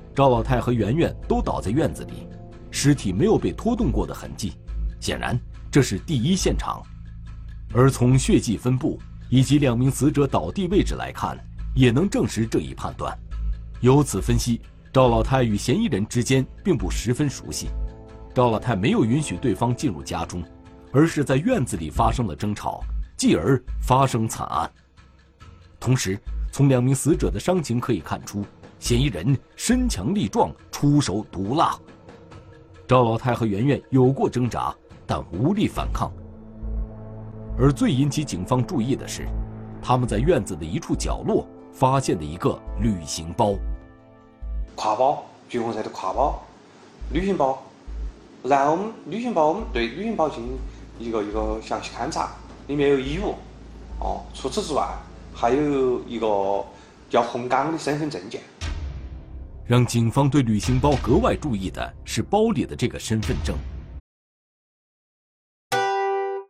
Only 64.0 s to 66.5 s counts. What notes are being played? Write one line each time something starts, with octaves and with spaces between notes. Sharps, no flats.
G4 B4